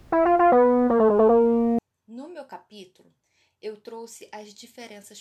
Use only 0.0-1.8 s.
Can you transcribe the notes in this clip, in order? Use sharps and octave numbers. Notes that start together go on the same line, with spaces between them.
E4
F4
F4
B3
A#3
A3
G#3
A3
A#3